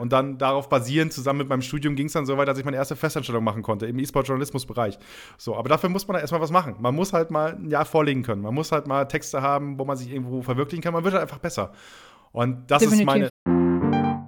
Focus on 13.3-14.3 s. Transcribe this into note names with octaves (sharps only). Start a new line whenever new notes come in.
F2 F3 C4 F4
G2 D3 A#3
G5
G5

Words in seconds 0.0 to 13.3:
Und dann darauf basierend, zusammen mit meinem Studium, ging es dann so weit, dass ich meine erste Festanstellung machen konnte im E-Sport-Journalismus-Bereich. So, aber dafür muss man da erstmal was machen. Man muss halt mal ein Jahr vorlegen können. Man muss halt mal Texte haben, wo man sich irgendwo verwirklichen kann. Man wird halt einfach besser. Und das Definitiv, ist meine.